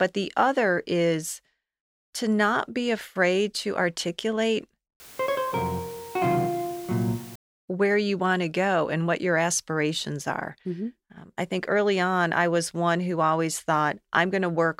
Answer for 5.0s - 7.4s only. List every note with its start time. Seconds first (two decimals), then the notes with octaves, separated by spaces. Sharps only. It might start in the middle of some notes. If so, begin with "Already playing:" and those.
5.19 C5
5.28 C#5
5.37 C5
5.53 F2 C3 F#3 A#4
6.15 F#4
6.22 C#2 C3 D#3 F#3 F4
6.89 C2 A#2 F#3